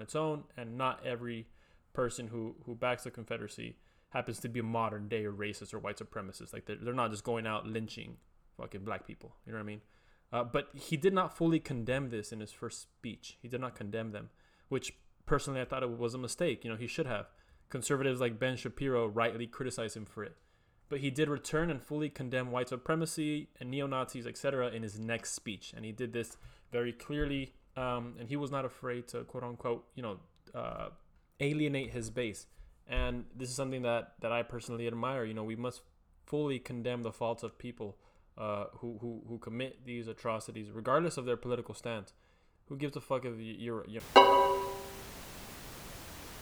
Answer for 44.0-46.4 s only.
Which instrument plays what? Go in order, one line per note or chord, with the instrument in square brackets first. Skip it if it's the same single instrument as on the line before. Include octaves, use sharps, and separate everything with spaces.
[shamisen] G4 C#5 B5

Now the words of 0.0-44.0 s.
its own, and not every person who who backs the Confederacy happens to be a modern day racist or white supremacist. Like they're, they're not just going out lynching fucking black people. You know what I mean? Uh, but he did not fully condemn this in his first speech. He did not condemn them, which personally I thought it was a mistake. You know, he should have. Conservatives like Ben Shapiro rightly criticize him for it. But he did return and fully condemn white supremacy and neo Nazis, etc., in his next speech. And he did this very clearly. Um, and he was not afraid to, quote unquote, you know, uh, alienate his base. And this is something that, that I personally admire. You know, we must fully condemn the faults of people uh, who, who, who commit these atrocities, regardless of their political stance. Who gives a fuck if you're, you